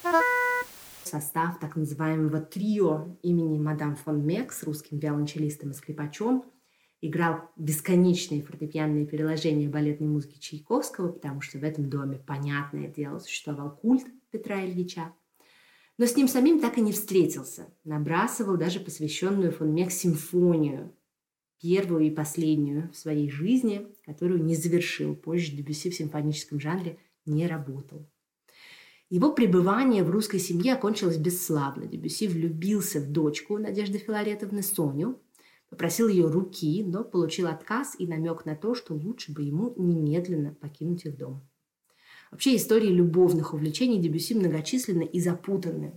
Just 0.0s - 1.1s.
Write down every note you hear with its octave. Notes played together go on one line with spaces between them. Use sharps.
F4
E4
B4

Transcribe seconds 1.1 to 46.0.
состав так называемого трио имени мадам фон Мек с русским виолончелистом и скрипачом, играл бесконечные фортепианные переложения балетной музыки Чайковского, потому что в этом доме, понятное дело, существовал культ Петра Ильича. Но с ним самим так и не встретился. Набрасывал даже посвященную фон Мек симфонию, первую и последнюю в своей жизни, которую не завершил. Позже Дебюсси в симфоническом жанре не работал. Его пребывание в русской семье окончилось бесславно. Дебюсси влюбился в дочку Надежды Филаретовны Соню, попросил ее руки, но получил отказ и намек на то, что лучше бы ему немедленно покинуть их дом. Вообще истории любовных увлечений Дебюси многочисленны и запутанны.